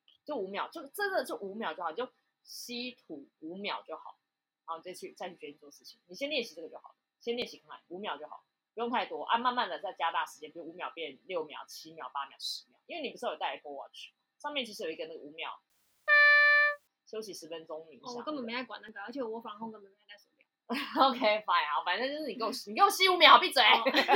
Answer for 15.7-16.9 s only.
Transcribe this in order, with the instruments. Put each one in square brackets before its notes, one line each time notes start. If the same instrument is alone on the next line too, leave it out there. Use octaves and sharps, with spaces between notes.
[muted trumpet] D5